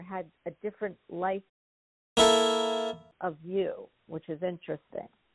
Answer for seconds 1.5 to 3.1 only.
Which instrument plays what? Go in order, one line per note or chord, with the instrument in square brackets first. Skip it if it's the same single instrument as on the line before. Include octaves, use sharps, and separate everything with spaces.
[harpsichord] A#3 E4 A4